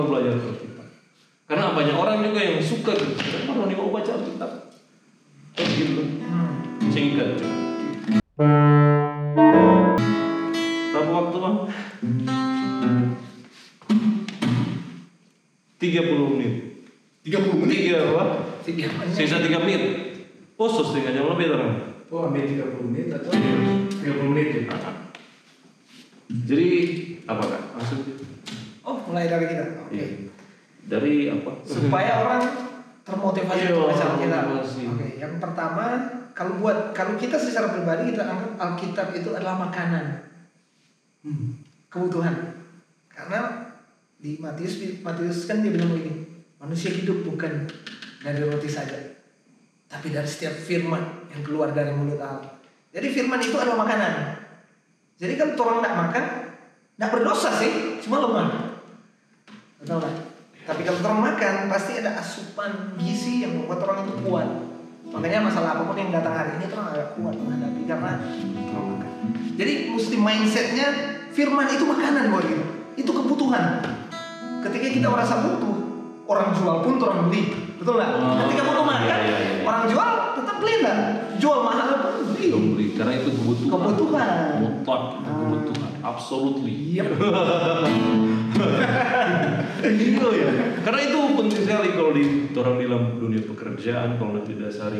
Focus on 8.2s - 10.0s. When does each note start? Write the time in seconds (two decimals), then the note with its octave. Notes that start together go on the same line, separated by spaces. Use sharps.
8.40 D3
9.36 A3 D#4
9.51 F2 A#2 F#3 G#3 E4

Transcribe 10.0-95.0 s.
Berapa waktu bang 30 menit 30 menit Tiga apa? Tiga menit. Sisa 3 menit. Oh, so setengah jam lebih orang. Oh, ambil 30 menit atau 30 menit ya? Jadi apa kan? Langsung. Oh, mulai dari kita. Oke. Iya. Dari apa? Supaya orang termotivasi Iya, untuk baca Alkitab. motivasi. Oke, yang pertama kalau buat kalau kita secara pribadi kita anggap Alkitab itu adalah makanan. Kebutuhan. Karena di Matius Matius kan dia bilang begini, manusia hidup bukan dari roti saja, tapi dari setiap firman yang keluar dari mulut Allah. Jadi firman itu adalah makanan. Jadi kalau orang tidak makan, tidak berdosa sih, cuma lemah. Betul nggak? Tapi kalau orang makan, pasti ada asupan gizi yang membuat orang itu kuat. Makanya masalah apa pun yang datang hari ini orang agak kuat menghadapi karena orang makan. Jadi mesti mindsetnya firman itu makanan buat kita. Itu kebutuhan. Ketika kita merasa butuh, orang jual pun orang beli. Betul nggak? Oh, Ketika butuh makan, iya, iya, iya. orang jual tetap beli nggak? Jual mahal pun beli. Dong beli karena itu kebutuhan. Kebutuhan. Mutlak itu kebutuhan. Absolutely. Iya. Iya ya. Karena itu penting sekali kalau di orang dalam dunia pekerjaan kalau nanti dasari